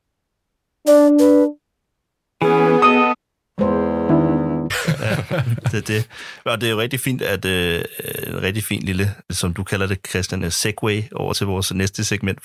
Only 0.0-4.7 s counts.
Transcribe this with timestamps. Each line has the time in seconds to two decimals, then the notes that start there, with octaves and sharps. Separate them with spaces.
0.87 D4 D5
1.19 B4
2.42 E3 B3 C#4 G#4
2.82 A4 D#5 D#6
3.59 E2 G#3 C5
4.09 D#3 B3 D4 E4